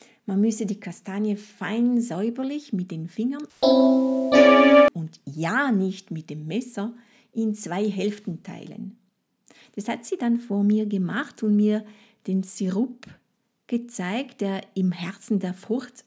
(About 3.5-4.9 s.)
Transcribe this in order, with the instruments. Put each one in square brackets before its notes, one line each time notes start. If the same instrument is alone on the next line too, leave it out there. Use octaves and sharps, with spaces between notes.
[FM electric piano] C4 C#4 E4
[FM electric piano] C4 E4 G#4 [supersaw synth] C#4 D5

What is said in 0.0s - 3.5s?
man müsse die Kastanie fein säuberlich mit den Fingern